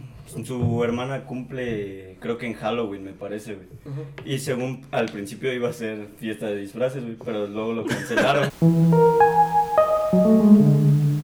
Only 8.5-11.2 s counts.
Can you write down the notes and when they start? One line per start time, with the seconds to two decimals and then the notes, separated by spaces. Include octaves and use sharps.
8.62 E3
8.93 A#4
9.20 G#5
9.78 D#5
10.13 F#3
10.25 A3
10.41 G#3
10.60 D3